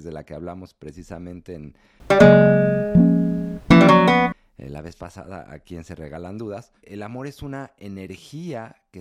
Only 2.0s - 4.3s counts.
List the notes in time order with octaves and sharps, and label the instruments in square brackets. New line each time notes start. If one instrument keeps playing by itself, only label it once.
[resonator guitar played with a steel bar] G3
[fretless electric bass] C#3 F#3 A#3 [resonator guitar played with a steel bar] G#3
[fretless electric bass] F3 A#3 C#4
[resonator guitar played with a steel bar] E3 [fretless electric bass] F3 A#3 C#4
[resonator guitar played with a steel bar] G3
F#3
B3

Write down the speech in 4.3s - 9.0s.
eh, la vez pasada a quien se regalan dudas, el amor es una energía que